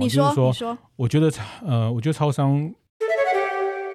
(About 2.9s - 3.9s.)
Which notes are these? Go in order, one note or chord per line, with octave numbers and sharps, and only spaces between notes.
A4
E5
C#5
F#5
G4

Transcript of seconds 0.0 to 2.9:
你说，就是说，你说，我觉得呃，我觉得超商。